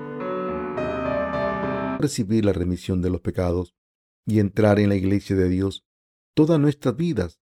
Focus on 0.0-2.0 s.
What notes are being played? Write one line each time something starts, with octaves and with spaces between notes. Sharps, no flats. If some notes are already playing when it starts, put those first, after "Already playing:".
Already playing: D3 B3
F#3
D#2
C3 D#5
C2 D5
C2 D5
C3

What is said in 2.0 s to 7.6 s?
recibir la remisión de los pecados y entrar en la iglesia de Dios, todas nuestras vidas